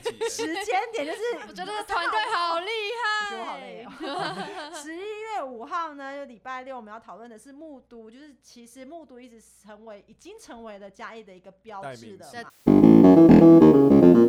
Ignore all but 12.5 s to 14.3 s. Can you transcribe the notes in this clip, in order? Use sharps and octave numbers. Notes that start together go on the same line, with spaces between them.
G1
A1
F#2
E3
E1
E3
D#2
C#3
C#2
F2
A#2